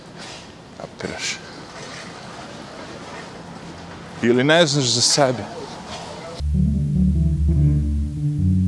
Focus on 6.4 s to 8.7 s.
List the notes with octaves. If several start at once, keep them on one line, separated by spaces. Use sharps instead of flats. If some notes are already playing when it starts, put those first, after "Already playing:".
Already playing: D2
D3 F#3
A3
D3 G3
D2 F#3
D3 E3
D2
E3
D2 D3
D3
D3
D3
F#2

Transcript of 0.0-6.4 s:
Kapiraš. Ili ne znaš za sebe.